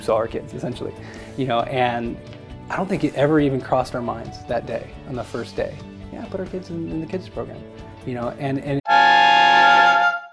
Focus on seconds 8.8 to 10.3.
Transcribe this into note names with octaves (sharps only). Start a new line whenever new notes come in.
F5 G#5 A5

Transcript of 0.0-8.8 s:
saw our kids essentially you know and i don't think it ever even crossed our minds that day on the first day yeah put our kids in, in the kids program you know and and